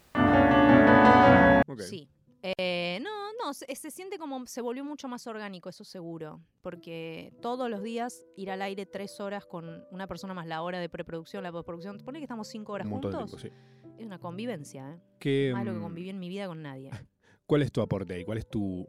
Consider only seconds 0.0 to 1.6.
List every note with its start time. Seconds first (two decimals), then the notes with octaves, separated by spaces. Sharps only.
0.15 C#2 B2 A3 D4
0.33 C#4
0.51 D4
0.69 C#2 B2 A3 C#4
0.87 B3
1.05 B3
1.23 C#2 B2 F#3 A3 C#4